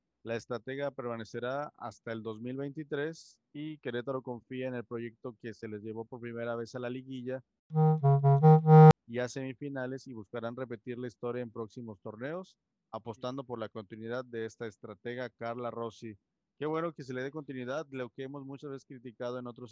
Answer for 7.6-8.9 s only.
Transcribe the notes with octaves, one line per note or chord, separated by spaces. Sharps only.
D#3
C#3
C#3
D#3
D#3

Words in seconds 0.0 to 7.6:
la estratega permanecerá hasta el 2023 y Querétaro confía en el proyecto que se les llevó por primera vez a la liguilla